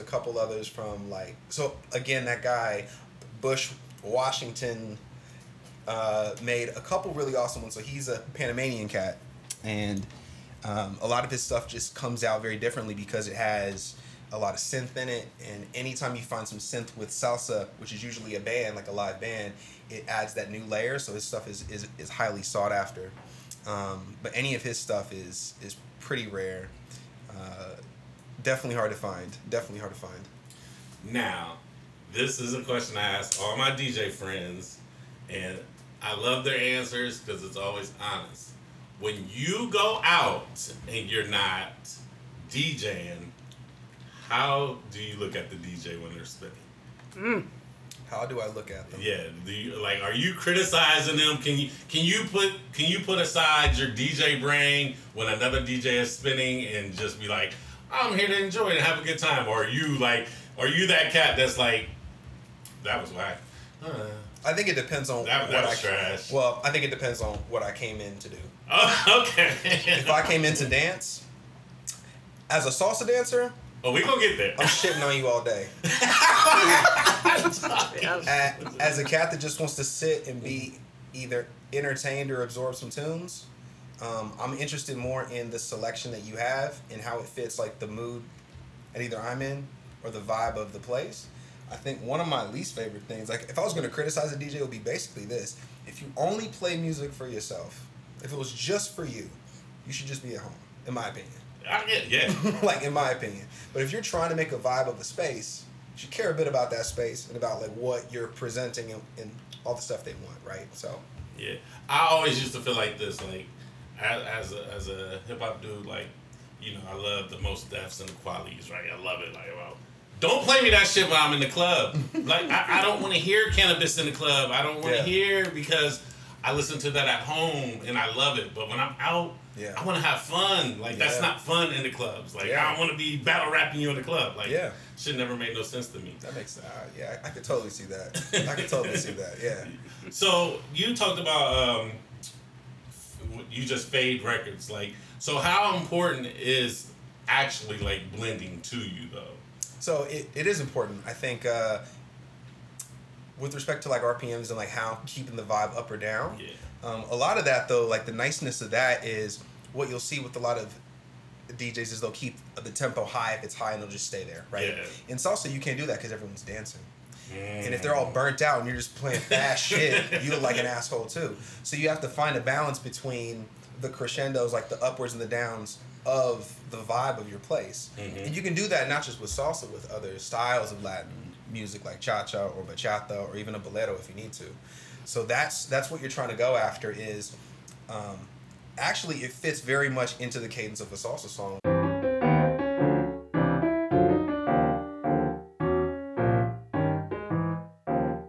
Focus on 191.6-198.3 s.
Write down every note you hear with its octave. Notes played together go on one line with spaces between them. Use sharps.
G2 E3 C4
C#4
C4
D#2 D#3 B3
C4
C#4
D2 D3 F3
C#2 C3 E3 D4
E4
F#2 D3 F3 F4
D#4
D4
D#2 C#3 F3
D#2 D3 F3
E2 B2 C#4
C2 A#2 F3
G2 D#3 C#4
G#3
G#2 E3
D#2 C#3 F3